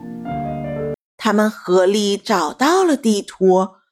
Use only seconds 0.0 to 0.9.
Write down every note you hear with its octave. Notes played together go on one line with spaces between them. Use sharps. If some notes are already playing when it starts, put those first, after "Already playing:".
Already playing: C3 F3 A#3 D4 A5
D2 D3 G3 A#3 F5
D#5
D5
A4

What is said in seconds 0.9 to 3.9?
他们合力找到了地图。